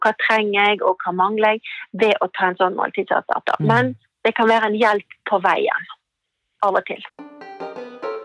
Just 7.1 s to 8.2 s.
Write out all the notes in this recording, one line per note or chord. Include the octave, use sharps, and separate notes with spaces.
D4
G4
G4 A#4 D#5
B3 B4
F4 G4 A4 A#4 C#5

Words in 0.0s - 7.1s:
hva trenger jeg, og hva mangler jeg, ved å ta en sånn måltidserstatter. Mm. Men det kan være en hjelp på veien. Av og til.